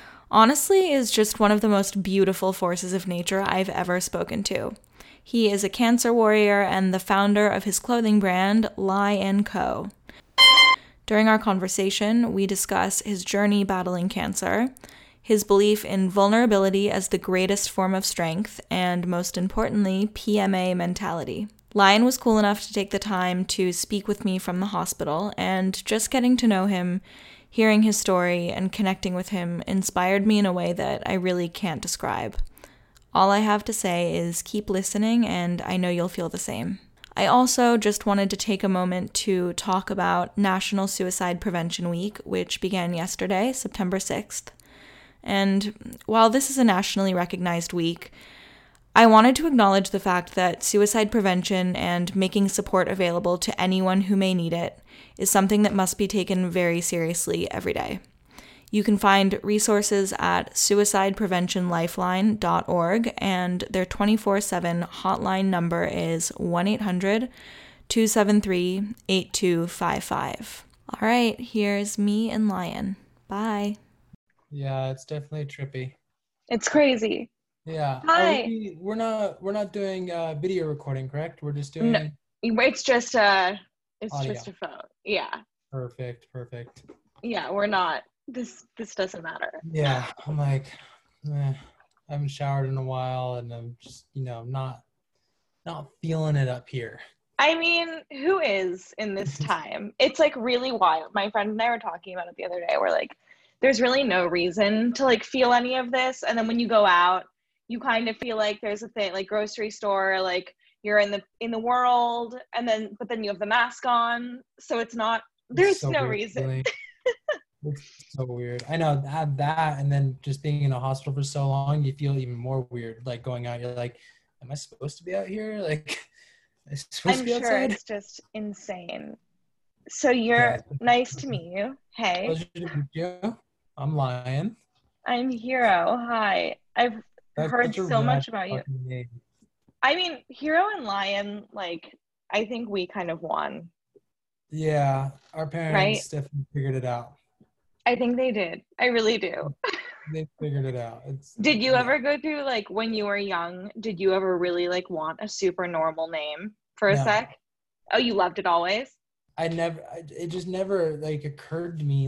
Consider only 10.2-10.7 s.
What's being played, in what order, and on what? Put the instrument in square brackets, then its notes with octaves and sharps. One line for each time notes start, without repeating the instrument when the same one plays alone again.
[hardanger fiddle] C6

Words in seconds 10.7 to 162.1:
During our conversation, we discuss his journey battling cancer, his belief in vulnerability as the greatest form of strength, and most importantly, PMA mentality. Lion was cool enough to take the time to speak with me from the hospital, and just getting to know him, hearing his story, and connecting with him inspired me in a way that I really can't describe. All I have to say is keep listening, and I know you'll feel the same. I also just wanted to take a moment to talk about National Suicide Prevention Week, which began yesterday, September 6th. And while this is a nationally recognized week, I wanted to acknowledge the fact that suicide prevention and making support available to anyone who may need it is something that must be taken very seriously every day. You can find resources at suicidepreventionlifeline.org, and their 24 7 hotline number is 1 800 273 8255. All right, here's me and Lion. Bye. Yeah, it's definitely trippy. It's crazy. Yeah. Hi. We, we're not we're not doing uh, video recording, correct? We're just doing. No, it's just a it's Audio. just a phone. Yeah. Perfect. Perfect. Yeah, we're not. This this doesn't matter. Yeah. I'm like, eh, I haven't showered in a while, and I'm just you know not not feeling it up here. I mean, who is in this time? It's like really wild. My friend and I were talking about it the other day. We're like, there's really no reason to like feel any of this. And then when you go out, you kind of feel like there's a thing like grocery store, like you're in the in the world, and then but then you have the mask on, so it's not. There's It's so no reason. it's so weird. I know have that, and then just being in a hospital for so long, you feel even more weird. Like going out, you're like, am I supposed to be out here? Like, am I supposed I'm to be sure outside? it's just insane. So you're Yeah. nice to meet you. Hey, Pleasure to meet you. I'm Lion. I'm Hero. Hi. I've That's heard so much about you. name. I mean, Hero and Lion, like, I think we kind of won. Yeah, our parents Right? definitely figured it out. I think they did. I really do. They figured it out. It's, Did you yeah. ever go through, like, when you were young, did you ever really, like, want a super normal name for a No. sec? Oh, you loved it always? I never. It just never like occurred to me.